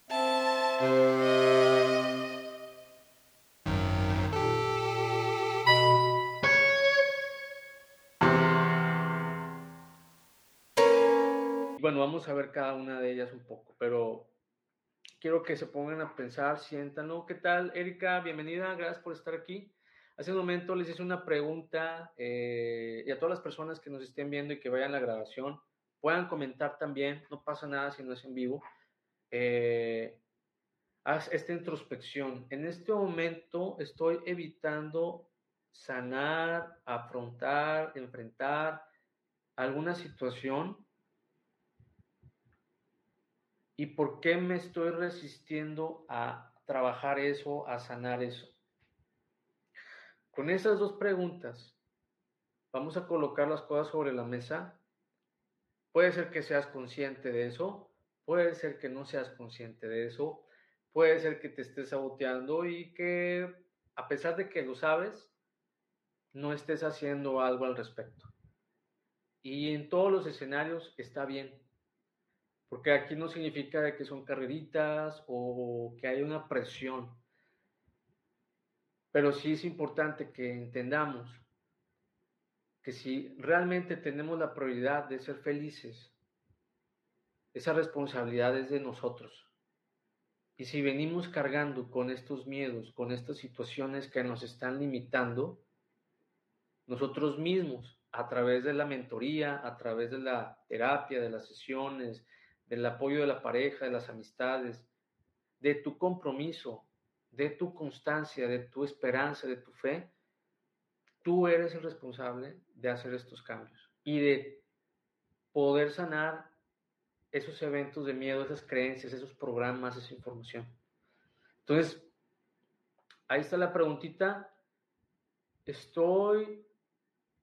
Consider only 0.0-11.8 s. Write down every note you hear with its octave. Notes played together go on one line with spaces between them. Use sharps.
C4 E5 A5
C3 C5
D#5
G#1 F#2 D#3
A#2 G4 A4
B2 B5
C#5
E2 C3
A#3 C#4 B4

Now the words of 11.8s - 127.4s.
bueno, vamos a ver cada una de ellas un poco, pero quiero que se pongan a pensar, siéntanlo. ¿Qué tal, Erika? Bienvenida, gracias por estar aquí. Hace un momento les hice una pregunta eh, y a todas las personas que nos estén viendo y que vayan a la grabación, puedan comentar también, no pasa nada si no es en vivo. Eh, haz esta introspección. En este momento estoy evitando sanar, afrontar, enfrentar alguna situación y por qué me estoy resistiendo a trabajar eso, a sanar eso. Con esas dos preguntas, vamos a colocar las cosas sobre la mesa. Puede ser que seas consciente de eso, puede ser que no seas consciente de eso, puede ser que te estés saboteando y que a pesar de que lo sabes, no estés haciendo algo al respecto. Y en todos los escenarios está bien, porque aquí no significa que son carreritas o que hay una presión, pero sí es importante que entendamos que si realmente tenemos la prioridad de ser felices, esa responsabilidad es de nosotros. Y si venimos cargando con estos miedos, con estas situaciones que nos están limitando, nosotros mismos, a través de la mentoría, a través de la terapia, de las sesiones, del apoyo de la pareja, de las amistades, de tu compromiso, de tu constancia, de tu esperanza, de tu fe, tú eres el responsable de hacer estos cambios y de poder sanar esos eventos de miedo, esas creencias, esos programas, esa información. Entonces, ahí está la preguntita. Estoy